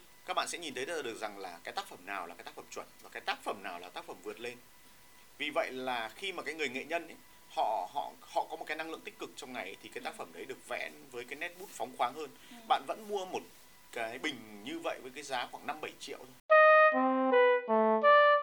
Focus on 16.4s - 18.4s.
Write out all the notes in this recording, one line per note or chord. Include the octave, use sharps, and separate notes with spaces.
D#5
C4
B4
A3
D5